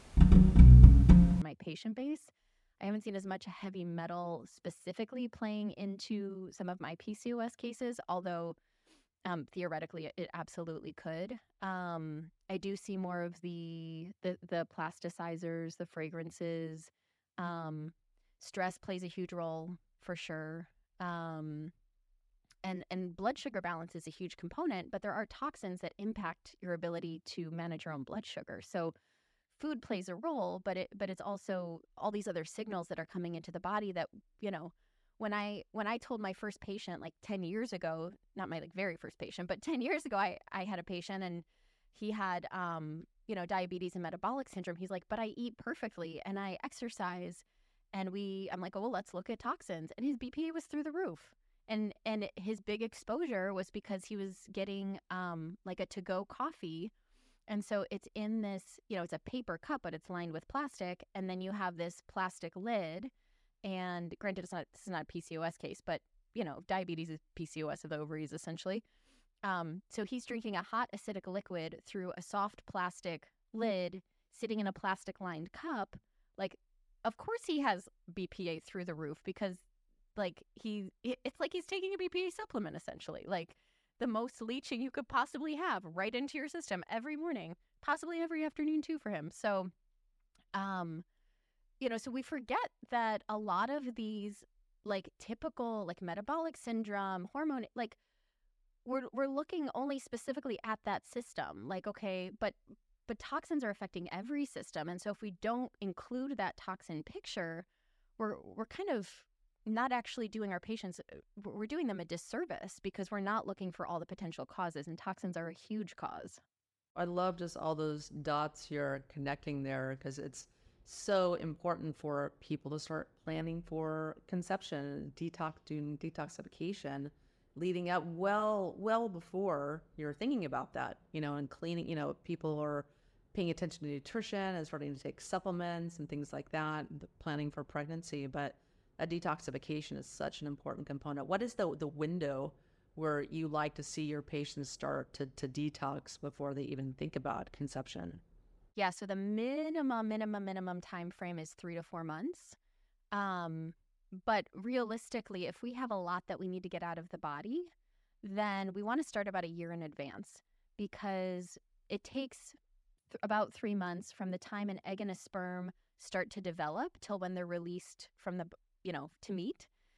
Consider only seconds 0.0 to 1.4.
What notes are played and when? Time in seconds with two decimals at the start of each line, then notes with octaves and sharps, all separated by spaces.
0.17 D#3 F#3
0.32 D#3 F#3
0.56 B1 B3
0.83 G2 C#3
1.09 C#3 F3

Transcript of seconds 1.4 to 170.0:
my patient base. I haven't seen as much heavy metal specifically playing into some of my PCOS cases, although um, theoretically it absolutely could. Um, I do see more of the the, the plasticizers, the fragrances. Um, stress plays a huge role for sure. Um, and and blood sugar balance is a huge component, but there are toxins that impact your ability to manage your own blood sugar. So food plays a role, but it but it's also all these other signals that are coming into the body that, you know, when I when I told my first patient like 10 years ago, not my like very first patient, but 10 years ago I I had a patient and he had um, you know, diabetes and metabolic syndrome. He's like, "But I eat perfectly and I exercise." And we I'm like, "Oh, well, let's look at toxins." And his BPA was through the roof. And and his big exposure was because he was getting um like a to-go coffee and so it's in this, you know, it's a paper cup, but it's lined with plastic. And then you have this plastic lid. And granted, it's not, this is not a PCOS case, but, you know, diabetes is PCOS of the ovaries essentially. Um, so he's drinking a hot acidic liquid through a soft plastic lid sitting in a plastic lined cup. Like, of course he has BPA through the roof because, like, he, it's like he's taking a BPA supplement essentially. Like, the most leaching you could possibly have right into your system every morning, possibly every afternoon too for him. So, um, you know, so we forget that a lot of these like typical like metabolic syndrome, hormone, like we're we're looking only specifically at that system. Like, okay, but but toxins are affecting every system, and so if we don't include that toxin picture, we're we're kind of not actually doing our patients uh, we're doing them a disservice because we're not looking for all the potential causes and toxins are a huge cause. I love just all those dots you're connecting there because it's so important for people to start planning for conception detox doing detoxification leading up well well before you're thinking about that you know and cleaning you know people are paying attention to nutrition and starting to take supplements and things like that planning for pregnancy but a detoxification is such an important component. What is the the window where you like to see your patients start to to detox before they even think about conception? Yeah, so the minimum minimum minimum time frame is 3 to 4 months. Um but realistically, if we have a lot that we need to get out of the body, then we want to start about a year in advance because it takes th- about 3 months from the time an egg and a sperm start to develop till when they're released from the you know, to meet.